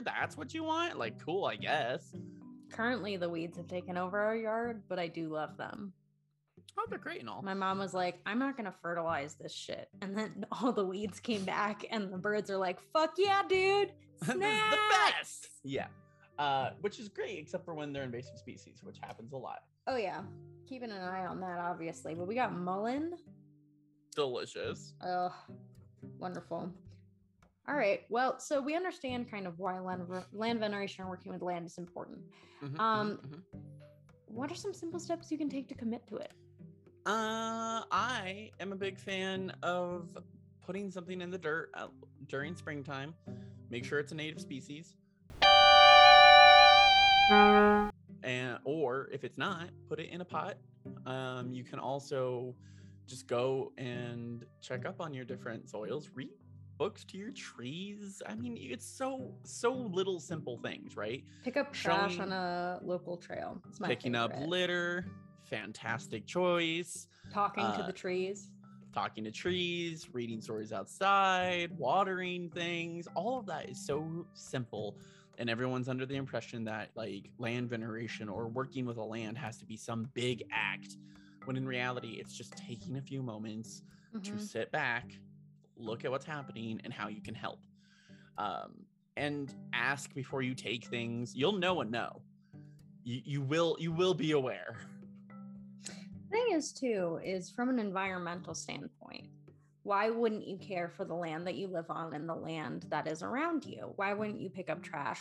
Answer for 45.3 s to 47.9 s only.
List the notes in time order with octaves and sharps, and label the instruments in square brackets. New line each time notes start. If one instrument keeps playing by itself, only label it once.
[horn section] D5 F#5 [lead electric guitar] G5
[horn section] G#3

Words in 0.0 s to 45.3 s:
That's what you want. Like, cool, I guess. Currently, the weeds have taken over our yard, but I do love them. Oh, they're great and all. My mom was like, I'm not gonna fertilize this shit. And then all the weeds came back and the birds are like, fuck yeah, dude. Snacks. the best. Yeah. Uh, which is great, except for when they're invasive species, which happens a lot. Oh yeah. Keeping an eye on that, obviously. But we got mullein. Delicious. Oh, wonderful. All right. Well, so we understand kind of why land, land veneration and working with land is important. Mm-hmm, um, mm-hmm. mm-hmm. What are some simple steps you can take to commit to it? Uh, I am a big fan of putting something in the dirt during springtime. Make sure it's a native species,